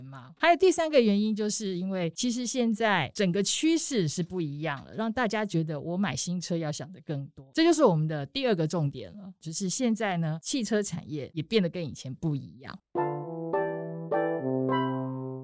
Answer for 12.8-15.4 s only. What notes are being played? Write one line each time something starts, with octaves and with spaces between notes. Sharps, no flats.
D3 F4 B4 F5 A5
E3
E3 G4 D5 A5
E3 A4 D5 G5
C3
C5 E5 B5